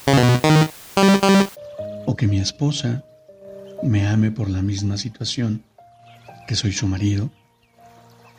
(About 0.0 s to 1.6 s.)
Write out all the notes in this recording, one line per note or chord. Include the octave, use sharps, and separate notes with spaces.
C#3
B2
D#3
G3
G3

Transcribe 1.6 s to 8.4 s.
o que mi esposa me ame por la misma situación, que soy su marido.